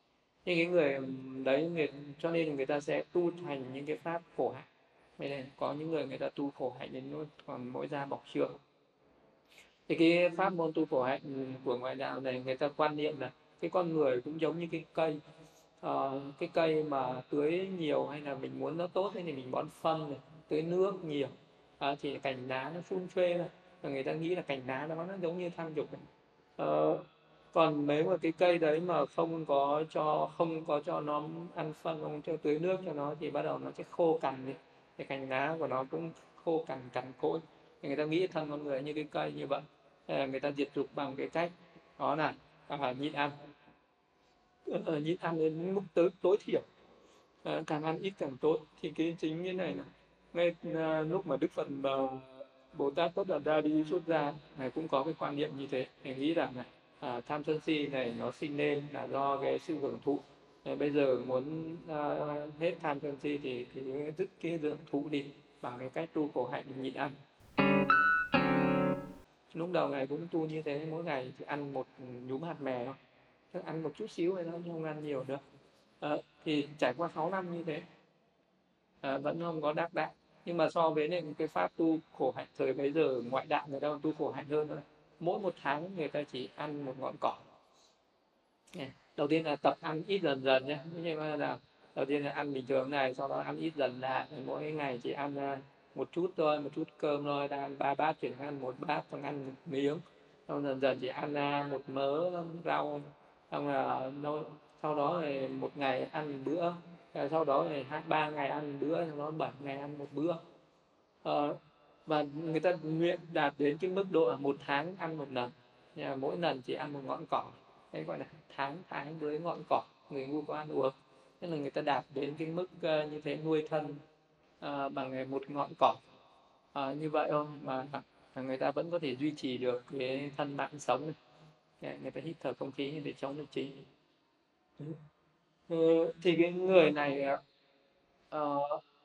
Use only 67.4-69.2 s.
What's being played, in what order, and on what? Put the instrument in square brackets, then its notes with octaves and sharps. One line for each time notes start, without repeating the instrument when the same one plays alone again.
[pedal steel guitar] D3 G3 C#4
E6 F#6
D3 F#3 C4 C#4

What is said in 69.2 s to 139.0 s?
lúc đầu ngày cũng tu như thế mỗi ngày chỉ ăn một nhúm hạt mè thôi. Ăn một chút xíu thôi nhưng không ăn nhiều được. À, thì trải qua 6 năm như thế à, vẫn không có đắc đạo nhưng mà so với những cái pháp tu khổ hạnh thời bây giờ ngoại đạo người ta tu khổ hạnh hơn thôi. Mỗi một tháng người ta chỉ ăn một ngọn cỏ. Đầu tiên là tập ăn ít dần dần nhé nhưng mà là đầu tiên là ăn bình thường này sau đó ăn ít dần lại. Mỗi ngày chỉ ăn ờ, một chút thôi một chút cơm thôi đang ăn ba bát chuyển ăn một bát xong ăn một miếng. Xong dần dần chỉ ăn một mớ rau. Xong là nó sau đó thì một ngày ăn một bữa. Sau đó thì hai ba ngày ăn một bữa sau đó bảy ngày ăn một bữa. Ờ, và người ta nguyện đạt đến cái mức độ là một tháng ăn một lần. Nhà mỗi lần chỉ ăn một ngọn cỏ. Đấy gọi là tháng tháng với ngọn cỏ người ngu có ăn uống. Nên là người ta đạt đến cái mức ờ, như thế nuôi thân à, bằng một ngọn cỏ. À, như vậy không? Mà người ta vẫn có thể duy trì được cái thân mạng sống. Này. người ta hít thở không khí để chống được trí ừ, thì cái người này uh,